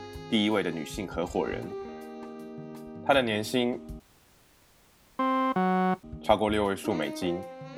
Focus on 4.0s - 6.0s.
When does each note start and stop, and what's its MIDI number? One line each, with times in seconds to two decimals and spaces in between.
5.19 5.52 60
5.56 5.94 54